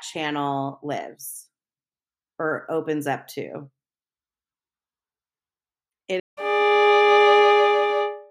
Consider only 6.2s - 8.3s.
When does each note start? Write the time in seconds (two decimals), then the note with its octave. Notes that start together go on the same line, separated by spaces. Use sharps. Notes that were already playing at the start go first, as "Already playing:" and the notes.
6.42 G#4 D5